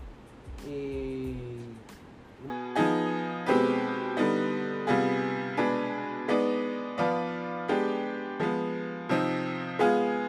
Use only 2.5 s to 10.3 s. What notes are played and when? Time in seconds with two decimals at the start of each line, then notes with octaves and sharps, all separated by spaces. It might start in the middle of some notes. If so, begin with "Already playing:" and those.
Already playing: B2 B3 G#4
2.75 F3 B3 D#4 G#4
3.46 B2 G#3 C4 G4 B4
4.17 D3 G3 B3 D#4
4.87 C3 G3 B3 F4 G#4
5.57 B2 G#3 D4 G#4 B4
6.28 G#3 B3 D#4 B4 D5
6.98 F3 B3 F4 B4 D5
7.68 G#3 B3 D4 G4
8.39 F3 G#3 B3
9.09 C3 F3 C4 D#4
9.79 G#3 B3 F4 G#4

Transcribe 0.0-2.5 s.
Y no